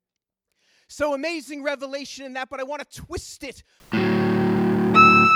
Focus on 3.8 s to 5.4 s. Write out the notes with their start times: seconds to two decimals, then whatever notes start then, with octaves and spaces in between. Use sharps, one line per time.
3.93 A2 F#3
4.94 E6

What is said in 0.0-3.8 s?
So amazing revelation in that, but I want to twist it